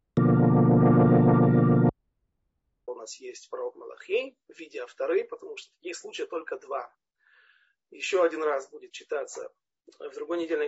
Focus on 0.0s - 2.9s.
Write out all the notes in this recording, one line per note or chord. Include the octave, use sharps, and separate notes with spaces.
B2 D3 F3 A#3